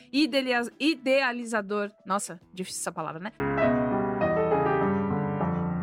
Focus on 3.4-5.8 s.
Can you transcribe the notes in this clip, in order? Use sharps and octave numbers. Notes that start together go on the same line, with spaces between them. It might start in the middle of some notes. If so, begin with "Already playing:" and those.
Already playing: C#2 C#3
E5
B2 D#5
G3
E2 D#5
A4
C#3 G#4
G4
G2
D3
F2